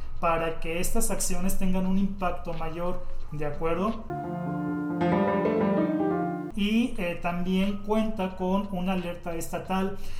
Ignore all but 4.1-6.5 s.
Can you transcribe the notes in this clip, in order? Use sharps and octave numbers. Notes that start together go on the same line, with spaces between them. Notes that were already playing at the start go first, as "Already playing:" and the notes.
Already playing: D2 F4
F3
D3
D3
F3
F3
F3 G3
G3
D3
A3
F3
G3
D3 D#4
F3 G4
F4
D3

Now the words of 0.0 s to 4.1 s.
para que estas acciones tengan un impacto mayor, ¿de acuerdo?